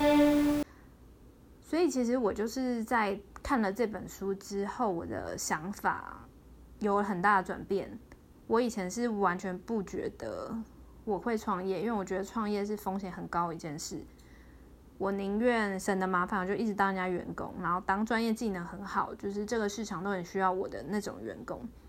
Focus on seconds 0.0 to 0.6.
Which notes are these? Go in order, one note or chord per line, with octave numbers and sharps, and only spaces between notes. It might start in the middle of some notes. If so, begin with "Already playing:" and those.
Already playing: D4